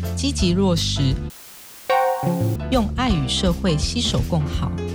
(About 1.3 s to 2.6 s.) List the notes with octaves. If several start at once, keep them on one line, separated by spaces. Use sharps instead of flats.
C5 F#5 G5 A#5 C#6
C#3 F3
A2